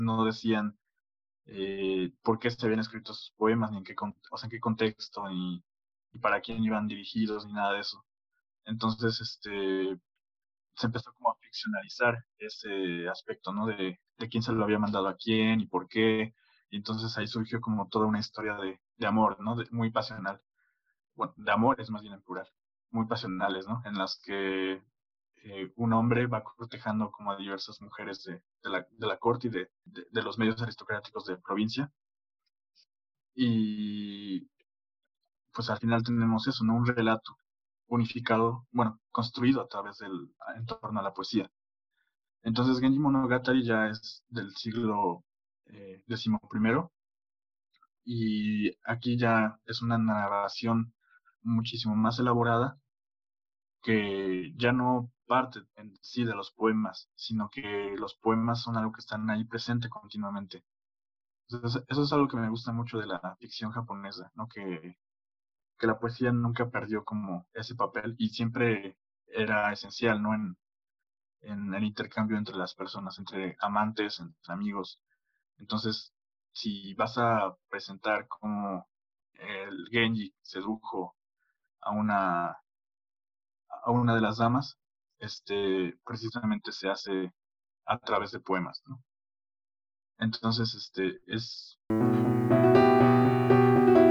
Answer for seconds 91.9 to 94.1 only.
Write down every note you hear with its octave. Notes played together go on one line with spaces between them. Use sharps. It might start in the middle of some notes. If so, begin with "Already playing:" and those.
Already playing: A2
B2
B2
B2 E4
F#4
B2 G4
B2
B2
B2 G4
B2
F#4
E4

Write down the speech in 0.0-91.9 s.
no decían eh, por qué se habían escrito esos poemas, ni en qué, o sea, qué contexto, ni, para quién iban dirigidos, ni nada de eso. Entonces, este, se empezó como a ficcionalizar ese aspecto, ¿no? De, de quién se lo había mandado a quién y por qué. Y entonces ahí surgió como toda una historia de, de amor, ¿no? muy pasional. Bueno, de amor es más bien en plural muy pasionales, ¿no? En las que eh, un hombre va cortejando como a diversas mujeres de, la, de la, corte y de, de, los medios aristocráticos de provincia. Y pues al final tenemos eso, ¿no? Un relato unificado, bueno, construido a través del entorno a la poesía. Entonces Genji Monogatari ya es del siglo eh, XI y aquí ya es una narración muchísimo más elaborada que ya no parte en sí de los poemas, sino que los poemas son algo que están ahí presente continuamente. Entonces, eso es algo que me gusta mucho de la ficción japonesa, ¿no? Que, que la poesía nunca perdió como ese papel y siempre era esencial, ¿no? En, en el intercambio entre las personas, entre amantes, entre amigos. Entonces, si vas a presentar cómo el Genji sedujo a una a una de las damas, este, precisamente se hace a través de poemas, ¿no? Entonces, este, es